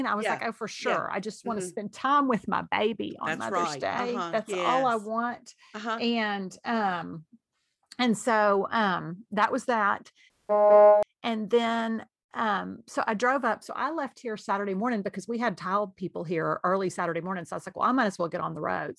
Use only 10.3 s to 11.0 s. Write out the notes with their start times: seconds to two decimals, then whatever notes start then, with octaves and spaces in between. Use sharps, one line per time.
10.49 G#3
10.70 G#3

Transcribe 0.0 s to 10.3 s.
I was Yeah. like, oh, for sure. I just want to Mhm. spend time with my baby on That's Mother's right. Day. Uh-huh. That's all I want. uh-huh. And um, and so um that was that.